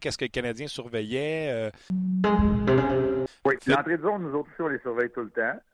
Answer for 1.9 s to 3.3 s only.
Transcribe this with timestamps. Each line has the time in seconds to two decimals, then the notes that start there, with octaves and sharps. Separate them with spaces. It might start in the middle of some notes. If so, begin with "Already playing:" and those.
Already playing: F#3
2.24 G#3
2.39 G#3
2.52 A#2
2.67 C3
2.77 C#3
2.89 C3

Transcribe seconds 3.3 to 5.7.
Oui, l'entrée de zone, nous autres aussi, on les surveille tout le temps.